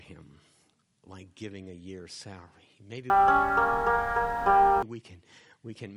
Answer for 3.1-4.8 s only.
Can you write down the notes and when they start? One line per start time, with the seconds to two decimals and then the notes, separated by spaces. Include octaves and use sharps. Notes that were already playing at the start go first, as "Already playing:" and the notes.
Already playing: G3 E5
3.28 C#4
3.57 A#3
3.86 A#3
4.16 A#3
4.46 G3